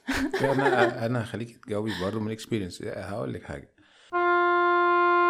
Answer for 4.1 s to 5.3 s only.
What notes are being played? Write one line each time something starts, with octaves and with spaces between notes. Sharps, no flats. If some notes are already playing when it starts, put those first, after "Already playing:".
F4